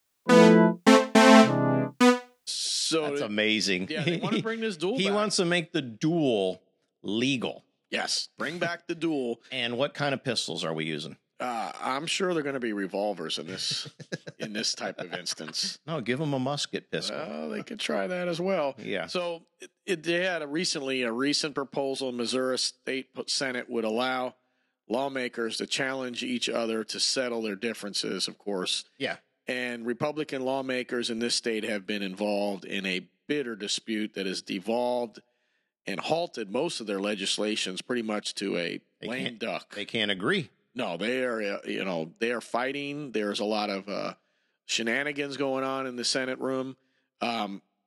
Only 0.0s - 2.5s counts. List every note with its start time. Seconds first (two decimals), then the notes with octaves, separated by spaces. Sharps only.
0.28 F3 A3 B3 E4 B4
0.86 A3 C4
1.15 A3 C4
1.43 C3 E3 G#3 D4
2.00 B3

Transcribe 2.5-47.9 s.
So that's amazing. yeah, they want to bring this duel. Back. He back. wants to make the duel legal. yes, bring back the duel. And what kind of pistols are we using? Uh, I'm sure they're going to be revolvers in this in this type of instance. No, give them a musket pistol. Well, they could try that as well. Yeah. So it, it, they had a recently a recent proposal. in Missouri State Senate would allow lawmakers to challenge each other to settle their differences. Of course, yeah. and Republican lawmakers in this state have been involved in a bitter dispute that has devolved and halted most of their legislations pretty much to a They lame duck. They can't agree. No, they are. uh, You know, they are fighting. There's a lot of uh, shenanigans going on in the Senate room, um,